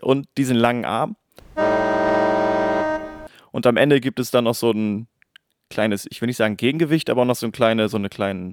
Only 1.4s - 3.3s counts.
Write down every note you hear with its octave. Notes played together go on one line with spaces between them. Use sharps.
A2 G3 D#4